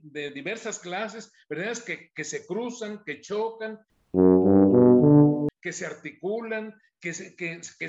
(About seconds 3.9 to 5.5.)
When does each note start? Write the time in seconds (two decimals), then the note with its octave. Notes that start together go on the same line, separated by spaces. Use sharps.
4.15 F#2
4.44 G2
4.72 B2
5.02 D3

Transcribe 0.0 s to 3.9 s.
de, diversas clases, verdades que, se cruzan, que chocan,